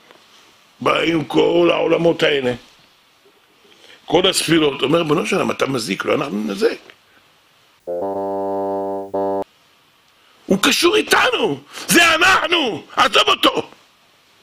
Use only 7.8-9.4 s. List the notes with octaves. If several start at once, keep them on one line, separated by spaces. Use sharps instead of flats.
F2
G2
G2
G2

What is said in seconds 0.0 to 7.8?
באים כל העולמות האלה. כל הספירות. אומר, בנו שלם, אתה מזיק לו, אנחנו נזק.